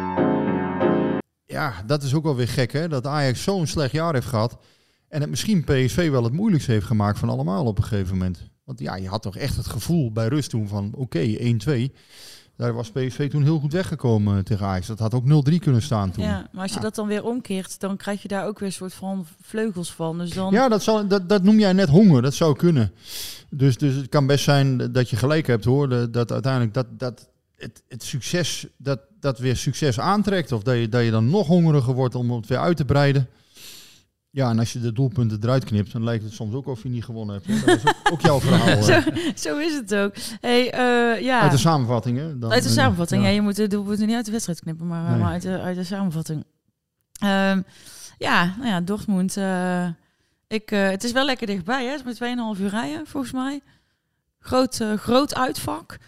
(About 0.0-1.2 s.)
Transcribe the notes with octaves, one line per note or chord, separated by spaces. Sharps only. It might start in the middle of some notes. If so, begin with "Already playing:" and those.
Already playing: F#2 A5
D3 F3 G#3 C4
F#2
D3 F3 G#3 C4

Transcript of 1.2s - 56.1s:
ja, dat is ook wel weer gek, hè? Dat Ajax zo'n slecht jaar heeft gehad. En het misschien PSV wel het moeilijkste heeft gemaakt van allemaal op een gegeven moment. Want ja, je had toch echt het gevoel bij rust toen van, oké, 1-2. Daar was PSV toen heel goed weggekomen tegen Ajax. Dat had ook 0-3 kunnen staan toen. Ja, maar als je Ja. dat dan weer omkeert, dan krijg je daar ook weer een soort van vleugels van. Dus dan... Ja, dat, zal, dat, dat noem jij net honger. Dat zou kunnen. Dus, dus het kan best zijn dat je gelijk hebt hoor. Dat, dat uiteindelijk dat, dat het, het succes, dat, dat weer succes aantrekt. Of dat je, dat je dan nog hongeriger wordt om het weer uit te breiden. Ja, en als je de doelpunten eruit knipt, dan lijkt het soms ook of je niet gewonnen hebt. Dat is ook, ook jouw verhaal. zo, zo is het ook. Hey, eh, ja. Uit de samenvatting, hè? Dan- Uit de samenvatting. Ja. ja. je moet de doelpunten niet uit de wedstrijd knippen, maar, eh, Nee. maar uit, de, uit de samenvatting. Ehm, ja, nou ja, Dortmund. eh, ik, eh, het is wel lekker dichtbij, hè? Het is met 2,5 uur rijden, volgens mij. Groot, eh, groot uitvak.